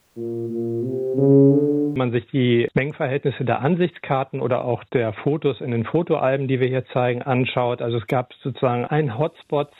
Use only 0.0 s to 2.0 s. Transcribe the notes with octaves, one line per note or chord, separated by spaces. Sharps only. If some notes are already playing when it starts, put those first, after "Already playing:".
A#2
A#2
C3
C#3
D3